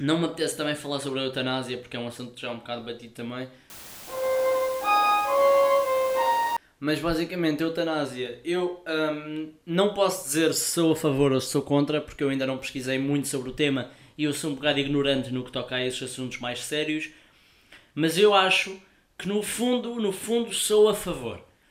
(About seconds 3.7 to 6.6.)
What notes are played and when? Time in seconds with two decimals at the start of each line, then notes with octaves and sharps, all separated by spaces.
4.13 C5
4.81 G#5 D#6
5.26 C#5 C6
5.84 C5
6.17 A#5